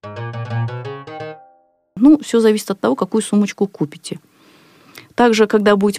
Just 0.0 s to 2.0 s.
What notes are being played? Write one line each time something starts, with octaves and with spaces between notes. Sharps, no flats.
G#2
A#2
A#2
B2
A#2
B2
C#3
D#3
D#3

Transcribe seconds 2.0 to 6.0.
Ну, все зависит от того, какую сумочку купите. Также, когда будете